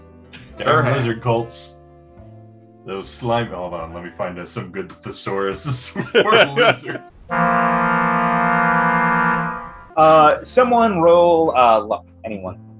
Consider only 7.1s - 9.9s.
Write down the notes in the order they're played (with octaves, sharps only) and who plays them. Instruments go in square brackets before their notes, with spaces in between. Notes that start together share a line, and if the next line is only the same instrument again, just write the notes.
[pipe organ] E3 F3 A#3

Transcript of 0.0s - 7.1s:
Damn Sure lizard cults. Those slime. Hold on, let me find us some good thesaurus for lizard.